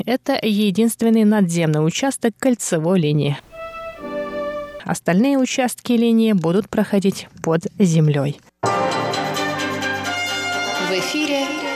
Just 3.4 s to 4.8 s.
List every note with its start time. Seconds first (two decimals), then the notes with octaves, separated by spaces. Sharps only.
3.54 E5
4.01 E3 G3 B3 D4 D5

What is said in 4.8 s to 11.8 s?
Остальные участки линии будут проходить под землей. В эфире